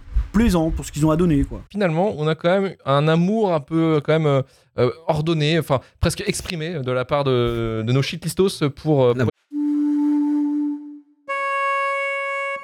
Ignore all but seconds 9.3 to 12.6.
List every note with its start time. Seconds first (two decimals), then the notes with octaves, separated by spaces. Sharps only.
9.53 D4
11.29 C#5